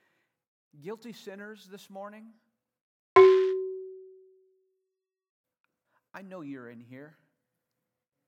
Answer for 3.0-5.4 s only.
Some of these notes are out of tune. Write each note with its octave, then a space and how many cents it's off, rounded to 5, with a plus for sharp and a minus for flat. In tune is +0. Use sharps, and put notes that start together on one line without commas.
F#4 +35